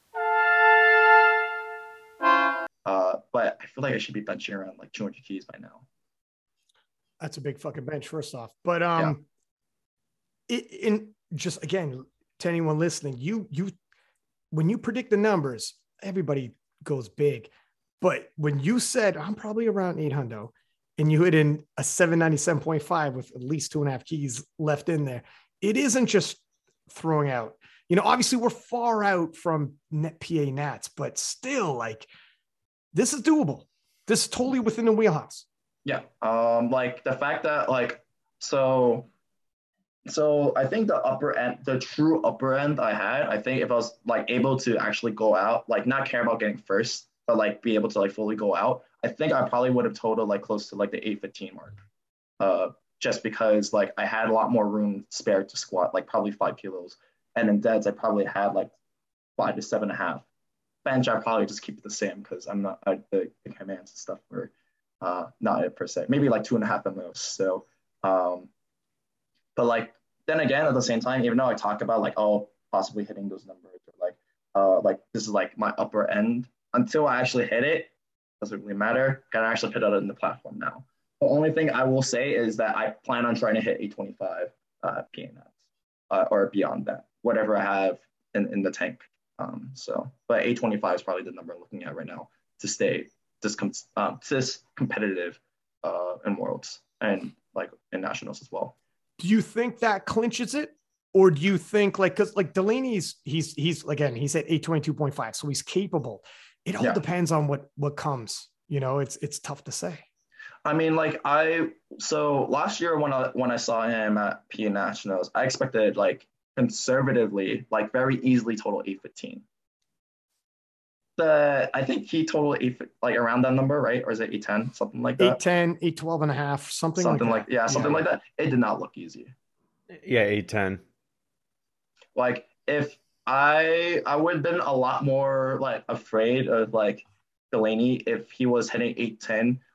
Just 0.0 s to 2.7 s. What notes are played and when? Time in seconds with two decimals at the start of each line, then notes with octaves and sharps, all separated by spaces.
0.16 A4 F5 A5
2.21 C#4 E4 F4 C5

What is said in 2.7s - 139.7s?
uh, but I feel like I should be benching around like 200 keys by now. That's a big fucking bench, first off. But um, yeah. it, in just again to anyone listening, you you when you predict the numbers, everybody goes big. But when you said I'm probably around 800 and you hit in a 797.5 with at least two and a half keys left in there, it isn't just throwing out. You know, obviously we're far out from net PA Nats, but still, like this is doable. This is totally within the wheelhouse. Yeah. Um, like the fact that like so so I think the upper end, the true upper end I had, I think if I was like able to actually go out, like not care about getting first, but like be able to like fully go out, I think I probably would have totaled like close to like the 815 mark. Uh, just because like I had a lot more room spare to squat, like probably five kilos. And in deads, I probably had like five to seven and a half. Bench, I probably just keep it the same because I'm not, I, the, the commands and stuff were uh, not it per se. Maybe like two and a half at most. So, um, but like then again, at the same time, even though I talk about like oh possibly hitting those numbers or like uh like this is like my upper end, until I actually hit it, doesn't really matter. Gotta actually put it in the platform now. The only thing I will say is that I plan on trying to hit 825 uh, PNS uh, or beyond that, whatever I have in, in the tank. Um, so, but 825 is probably the number I'm looking at right now to stay this, um, this competitive uh, in worlds and like in nationals as well do you think that clinches it? Or do you think like because like Delaney's he's he's again he's at 822.5, so he's capable. It all yeah. depends on what what comes. You know, it's it's tough to say. I mean, like I so last year when I when I saw him at PA Nationals, I expected like conservatively, like very easily total 815 the I think he total eight like around that number, right? Or is it 810, something like that? 810, 812 and a half, something, something like, like yeah, something yeah. like that. It did not look easy. Yeah, 810. Like if I I would have been a lot more like afraid of like Delaney if he was hitting 810